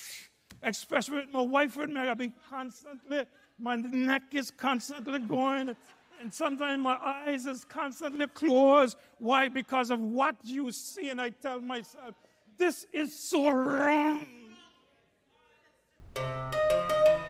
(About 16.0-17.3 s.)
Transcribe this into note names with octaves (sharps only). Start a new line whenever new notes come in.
C3
D#5
F3
D#5
E3